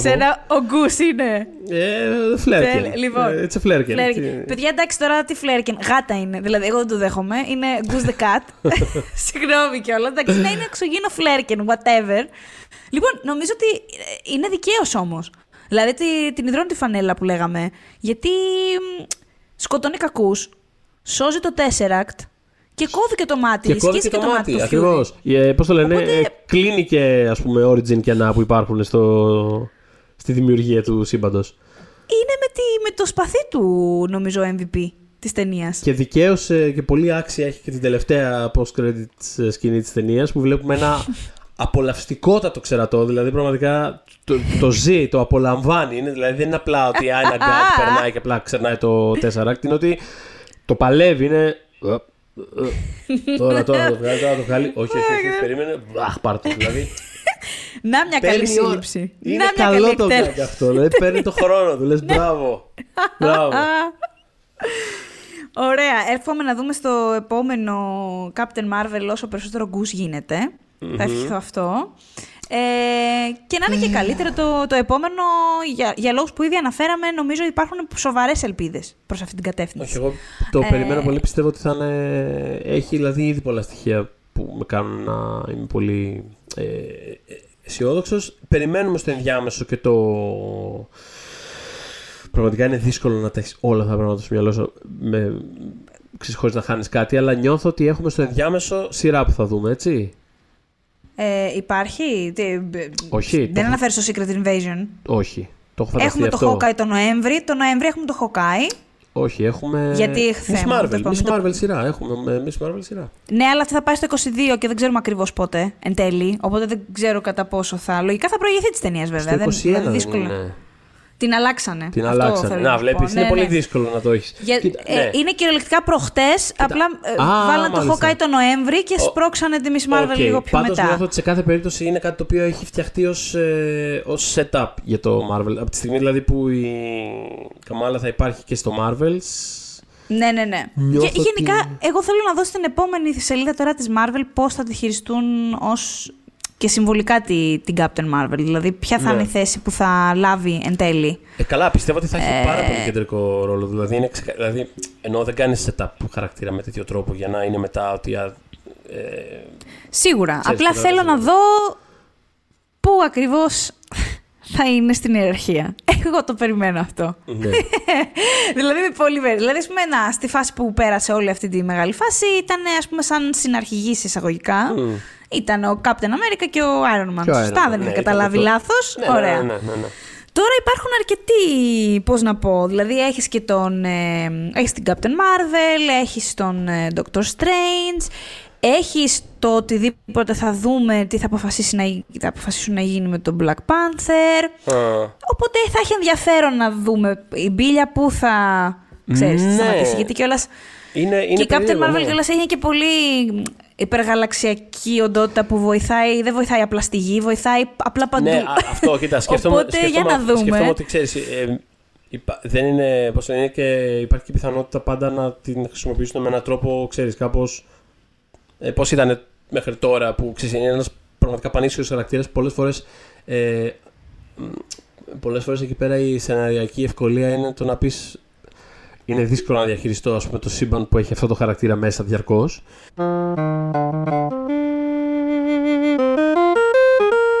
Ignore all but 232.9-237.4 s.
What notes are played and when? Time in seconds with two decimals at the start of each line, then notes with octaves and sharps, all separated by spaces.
232.99 F3
233.37 D#3
233.74 D3
233.92 D#3
234.06 D#3
234.11 D3
234.30 C4
234.48 D4
235.98 C4
236.17 D#4
236.36 F4
236.55 A#4
236.74 C5
237.00 G#4
237.11 A#4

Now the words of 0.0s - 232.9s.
σένα ο Γκους είναι. Ε, φλέρκεν. Τέλεια, λοιπόν. Ε, It's a flerken. Φλέρκεν. Τι- Παιδιά, εντάξει τώρα τι φλέρκεν. Γάτα είναι. Δηλαδή, εγώ δεν το δέχομαι. Είναι Goose the Cat. Συγγνώμη κιόλας. Εντάξει, ναι, είναι εξωγήινο φλέρκεν, whatever. Λοιπόν, νομίζω ότι ε, είναι δικαίω όμως. Δηλαδή, τη- την υδρώνει τη φανέλα που λέγαμε. Γιατί μ, σκοτώνει κακούς, σώζει το Tesseract και κόβει και το μάτι. Και κόβει σκίζει και το μάτι, του Fury. ακριβώ. Πώς το λένε, Οπότε- ε, κλείνει και ας πούμε origin κενά που υπάρχουν στο, στη δημιουργία του σύμπαντος. Είναι με, τη, με το σπαθί του, νομίζω, MVP της ταινίας. Και δικαίως και πολύ άξια έχει και την τελευταία post-credits ε, σκηνή της ταινίας που βλέπουμε ένα απολαυστικότατο ξερατό. Δηλαδή πραγματικά το, το ζει, το απολαμβάνει. Είναι, δηλαδή δεν είναι απλά ότι α, ένα γκάτ περνάει και απλά ξερνάει το 4 Είναι ότι το παλεύει, είναι. Ε, ε, Τώρα, τώρα θα το βγάλει, τώρα θα το βγάλει. Όχι, όχι, όχι, περίμενε. Αχ, πάρ' το. Δηλαδή. Να μια καλή παίρνει ώρα. σύλληψη. Είναι Να μια καλό καλή το εκτέλεση. γκάτ αυτό. Δηλαδή παίρνει το χρόνο του. Λες μπράβο. Μπράβο. Ωραία. Εύχομαι να δούμε στο επόμενο Captain Marvel όσο περισσότερο γκους γίνεται. Θα ευχηθώ αυτό. Ε, και να είναι και καλύτερο το, το επόμενο, για, για λόγους που ήδη αναφέραμε, νομίζω υπάρχουν σοβαρές ελπίδες προς αυτή την κατεύθυνση. Όχι, εγώ το Ε, περιμένω πολύ. Πιστεύω ότι θα είναι. Έχει δηλαδή ήδη πολλά στοιχεία που με κάνουν να είμαι πολύ ε, αισιόδοξος. Περιμένουμε στο ενδιάμεσο και το. Πραγματικά είναι δύσκολο να τα έχεις όλα αυτά τα πράγματα στο μυαλό σου με, ξέρεις, χωρίς να χάνεις κάτι, αλλά νιώθω ότι έχουμε στο ενδιάμεσο σειρά που θα δούμε, έτσι. Ε, υπάρχει; Τι, Όχι, το Δεν έχω- αναφέρεις στο Secret Invasion; Όχι. Το έχω φανταστεί Έχουμε το αυτό. Hawkeye το Νοέμβρη. Το Νοέμβρη έχουμε το Hawkeye. Όχι, έχουμε. Γιατί Miss θέμα, Marvel, τέλος πάντων, Miss το- Marvel σειρά. Έχουμε ε, Miss Marvel σειρά. Ναι, αλλά αυτή θα πάει στο 22 και δεν ξέρουμε ακριβώς πότε εν τέλει. Οπότε δεν ξέρω κατά πόσο θα. Λογικά θα προηγηθεί της ταινίας βέβαια. Στο δεν, 21 δηλαδή δεν δύσκολο. είναι. Την αλλάξανε. Την Αυτό αλλάξανε. θέλω Να, πω. βλέπεις. Ναι, είναι πολύ ναι. δύσκολο να το έχεις. Για, ε, Είναι κυριολεκτικά προχτές. Απλά ε, Α, βάλαν το μάλιστα. Hawkeye το Νοέμβρη και σπρώξανε τη Miss Marvel λίγο πιο Πάντως μετά. νιώθω ότι σε κάθε περίπτωση είναι κάτι το οποίο έχει φτιαχτεί ως, ε, ως setup για το Marvel. Από τη στιγμή δηλαδή που η Καμάλα θα υπάρχει και στο Marvels. Ναι, ναι, ναι. Νιώθω Και γενικά, ότι- εγώ θέλω να δω στην επόμενη σελίδα τώρα της Marvel πώς θα τη χειριστούν ως και συμβολικά τη, την Captain Marvel. Δηλαδή, ποια θα Ναι. είναι η θέση που θα λάβει εν τέλει; Ε, καλά, πιστεύω ότι θα έχει Ε. πάρα πολύ κεντρικό ρόλο. Δηλαδή, είναι ξεκα... δηλαδή ενώ δεν κάνεις setup χαρακτήρα με τέτοιο τρόπο για να είναι μετά ότι. α, Ε, Σίγουρα. Ξέρεις, Απλά καταλαβαίνεις, θέλω να ναι. δω πού ακριβώς θα είναι στην ιεραρχία. Εγώ το περιμένω αυτό. ναι. δηλαδή είμαι πολύ περίεργη. Δηλαδή, ας πούμε, να, στη φάση που πέρασε όλη αυτή τη μεγάλη φάση ήταν ας πούμε σαν συναρχηγής εισαγωγικά. Μμ. Ήταν ο Captain America και ο Iron Man. Και ο Σωστά, Iron Man, δεν ναι, είχα ήταν καταλάβει αυτό. λάθος. Ναι, ναι, Ωραία. ναι, ναι, ναι, ναι. Τώρα υπάρχουν αρκετοί, πώς να πω, δηλαδή έχεις και τον, ε, έχεις την Captain Marvel, έχεις τον ε, Doctor Strange, έχεις το οτιδήποτε θα δούμε, τι θα, αποφασίσει να, γι- θα αποφασίσουν να γίνει με τον Black Panther. Α, Οπότε θα έχει ενδιαφέρον να δούμε η μπίλια που θα, ξέρεις, θα Ναι. σταματήσει. Γιατί κιόλας είναι, είναι και η Captain περίεργο, Marvel ναι. κιόλας έχει και πολύ υπεργαλαξιακή οντότητα που βοηθάει, δεν βοηθάει απλά στη γη, βοηθάει απλά παντού. Ναι, α, αυτό, κοίτα, σκέφτομαι, Οπότε, για σκέφτομαι, να δούμε. σκέφτομαι ότι ξέρεις, ε, υπά- δεν είναι, πώς λένε, και υπάρχει και πιθανότητα πάντα να την χρησιμοποιήσουν με έναν τρόπο, ξέρεις, κάπως, ε, πώς ήταν μέχρι τώρα που ξέρεις, είναι ένας πραγματικά πανίσιος χαρακτήρας, πολλές φορές, ε, μ, πολλές φορές εκεί πέρα η σεναριακή ευκολία είναι το να πεις είναι δύσκολο να διαχειριστώ ας πούμε, το σύμπαν που έχει αυτό το χαρακτήρα μέσα διαρκώς